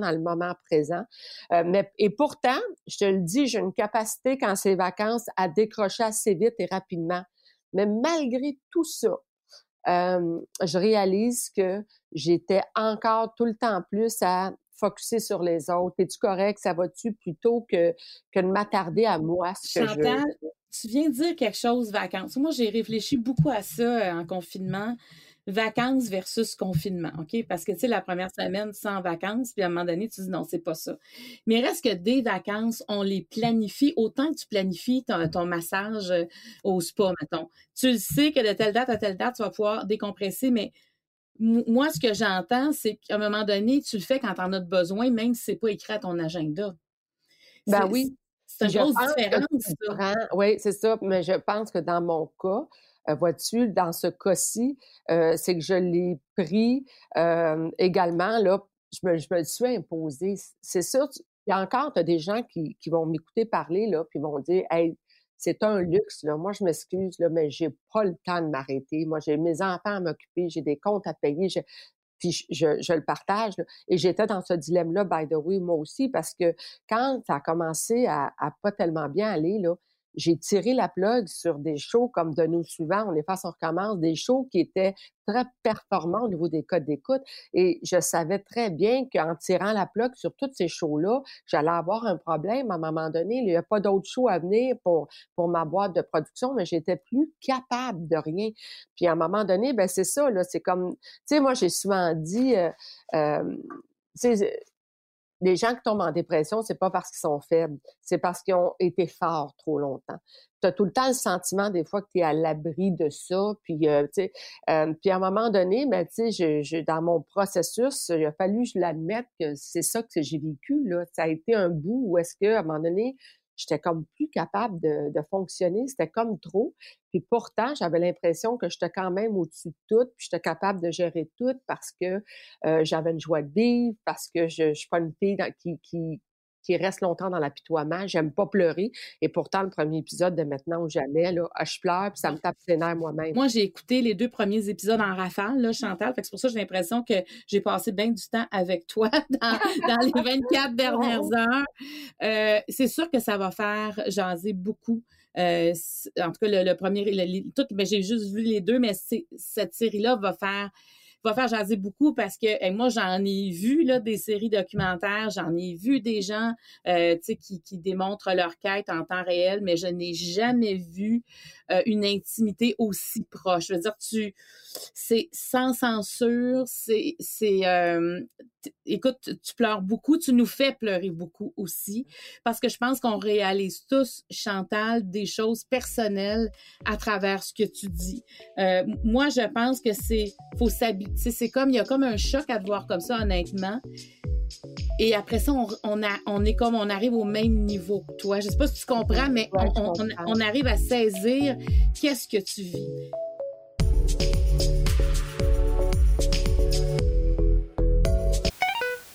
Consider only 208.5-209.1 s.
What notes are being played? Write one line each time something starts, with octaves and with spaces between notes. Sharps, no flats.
F#5
G5
A#5
B4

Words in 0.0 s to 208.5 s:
dans le moment présent. Euh, mais et pourtant, je te le dis, j'ai une capacité quand c'est vacances à décrocher assez vite et rapidement. Mais malgré tout ça, euh, je réalise que j'étais encore tout le temps plus à focuser sur les autres. Es-tu correct? Ça va-tu? Plutôt que, que de m'attarder à moi? Ce que Chantal, tu viens de dire quelque chose, vacances. Moi, j'ai réfléchi beaucoup à ça euh, en confinement vacances versus confinement, OK? Parce que, tu sais, la première semaine sans vacances, puis à un moment donné, tu dis non, c'est pas ça. Mais reste que des vacances, on les planifie autant que tu planifies ton, massage euh, au spa, mettons. Tu le sais que de telle date à telle date, tu vas pouvoir décompresser, mais moi, ce que j'entends, c'est qu'à un moment donné, tu le fais quand tu en as besoin, même si c'est pas écrit à ton agenda. Ben oui. C'est une grosse différence. Oui, c'est ça. Mais je pense que dans mon cas, euh, vois-tu, dans ce cas-ci, euh, c'est que je l'ai pris euh, également, là, je me, je me le suis imposé. C'est sûr, il y a encore des gens qui, qui vont m'écouter parler, là, puis vont dire Hey, c'est un luxe, là. Moi, je m'excuse, là, mais j'ai pas le temps de m'arrêter. Moi, j'ai mes enfants à m'occuper, j'ai des comptes à payer. Puis je, je, le partage. Et j'étais dans ce dilemme-là, by the way, moi aussi, parce que quand ça a commencé à, à pas tellement bien aller, là, j'ai tiré la plug sur des shows comme de nous suivants, on est face, on recommence, des shows qui étaient très performants au niveau des codes d'écoute. Et je savais très bien qu'en tirant la plug sur tous ces shows-là, j'allais avoir un problème à un moment donné. Il n'y a pas d'autres shows à venir pour, pour ma boîte de production, mais j'étais plus capable de rien. Puis à un moment donné, ben c'est ça, là, c'est comme, tu sais, moi j'ai souvent dit, euh, euh, les gens qui tombent en dépression, c'est pas parce qu'ils sont faibles, c'est parce qu'ils ont été forts trop longtemps. Tu as tout le temps le sentiment des fois que tu es à l'abri de ça, puis euh, euh, puis à un moment donné, ben tu sais, je, dans mon processus, il a fallu je l'admette que c'est ça que j'ai vécu là. Ça a été un bout où est-ce que à un moment donné, j'étais comme plus capable de, fonctionner, c'était comme trop. Puis pourtant, j'avais l'impression que j'étais quand même au-dessus de tout, puis j'étais capable de gérer tout parce que euh, j'avais une joie de vivre, parce que je, je suis pas une fille qui, qui reste longtemps dans l'apitoiement. J'aime pas pleurer. Et pourtant, le premier épisode de Maintenant ou jamais, là, ah, je pleure puis ça me tape ses nerfs moi-même. Moi, j'ai écouté les deux premiers épisodes en rafale, là, Chantal. Fait que c'est pour ça que j'ai l'impression que j'ai passé bien du temps avec toi dans, dans les 24 dernières heures. Euh, c'est sûr que ça va faire jaser beaucoup. Euh, en tout cas, le, premier, tout, mais j'ai juste vu les deux, mais cette série-là va faire va faire jaser beaucoup parce que moi j'en ai vu là des séries documentaires, j'en ai vu des gens euh, qui, qui démontrent leur quête en temps réel, mais je n'ai jamais vu euh, une intimité aussi proche. Je veux dire, tu c'est sans censure, c'est c'est euh, écoute, tu pleures beaucoup, tu nous fais pleurer beaucoup aussi, parce que je pense qu'on réalise tous, Chantal, des choses personnelles à travers ce que tu dis. Euh, moi, je pense que c'est, faut s'habituer, c'est comme, il y a comme un choc à te voir comme ça, honnêtement. Et après ça, on, on, a, on est comme, on arrive au même niveau que toi. Je sais pas si tu comprends, mais on, on arrive à saisir qu'est-ce que tu vis.